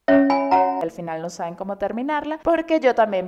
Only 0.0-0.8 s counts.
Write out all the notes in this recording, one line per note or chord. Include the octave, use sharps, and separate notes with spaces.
C#4 C#5 E5
G#5 B5
F#4 C#5 F#5 A#5